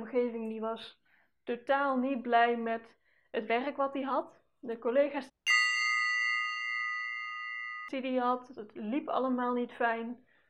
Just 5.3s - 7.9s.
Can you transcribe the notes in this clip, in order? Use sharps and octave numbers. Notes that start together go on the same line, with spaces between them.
D#6 B6 C7 F7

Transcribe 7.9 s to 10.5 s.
die hij had, het liep allemaal niet fijn.